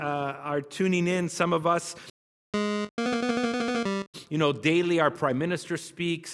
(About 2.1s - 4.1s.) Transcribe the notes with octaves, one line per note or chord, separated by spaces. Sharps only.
G#3
A#3
B3
A#3
B3
A#3
B3
A#3
B3
A#3
B3
A#3
G3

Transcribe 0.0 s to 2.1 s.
uh, are tuning in, some of us,